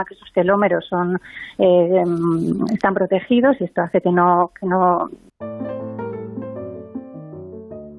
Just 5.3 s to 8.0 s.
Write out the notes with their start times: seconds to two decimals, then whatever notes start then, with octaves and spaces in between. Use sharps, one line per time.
5.40 A2 D5
5.60 C4 D5
5.69 C5
5.80 A2
5.98 G3 A#4
6.13 A2 A4
6.27 A4
6.36 C4
6.42 C5
6.55 F#2 D5
6.75 A3
6.95 C4
7.14 D#3
7.32 F#2
7.52 A3
7.70 D2 D#5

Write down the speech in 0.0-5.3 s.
que sus telómeros son, eh, están protegidos y esto hace que no, que, no,